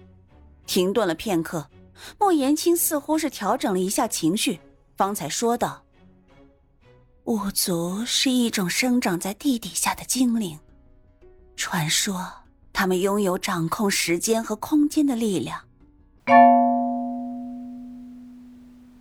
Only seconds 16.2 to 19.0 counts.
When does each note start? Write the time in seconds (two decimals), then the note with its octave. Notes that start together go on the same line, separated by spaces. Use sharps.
16.27 B3 C#5 F5 A5 C#6 A6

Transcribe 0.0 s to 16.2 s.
停顿了片刻，穆言青似乎是调整了一下情绪，方才说道。巫族是一种生长在地底下的精灵，传说他们拥有掌控时间和空间的力量。